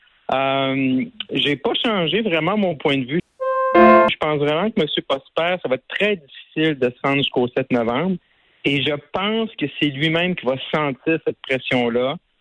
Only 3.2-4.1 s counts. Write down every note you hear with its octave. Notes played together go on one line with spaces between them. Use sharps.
C5
A3 F4 C5